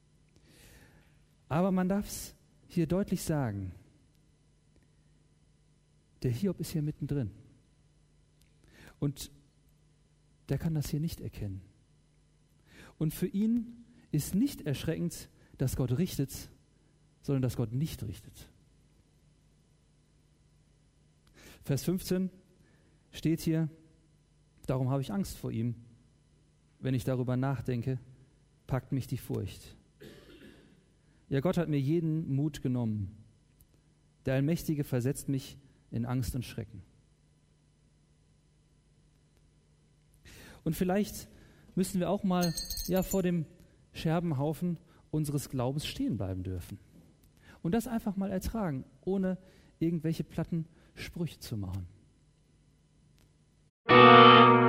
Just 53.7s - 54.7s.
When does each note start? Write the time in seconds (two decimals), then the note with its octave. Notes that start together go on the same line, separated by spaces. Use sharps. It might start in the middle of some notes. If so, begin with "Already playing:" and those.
53.90 B2 A#3 F#4 A4 B5 D6 D#6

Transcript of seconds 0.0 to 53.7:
Aber man darf es hier deutlich sagen, der Hiob ist hier mittendrin. Und der kann das hier nicht erkennen. Und für ihn ist nicht erschreckend, dass Gott richtet, sondern dass Gott nicht richtet. Vers 15 steht hier, darum habe ich Angst vor ihm. Wenn ich darüber nachdenke, packt mich die Furcht. Ja, Gott hat mir jeden Mut genommen. Der Allmächtige versetzt mich in Angst und Schrecken. Und vielleicht müssen wir auch mal ja, vor dem Scherbenhaufen unseres Glaubens stehen bleiben dürfen. Und das einfach mal ertragen, ohne irgendwelche platten Sprüche zu machen.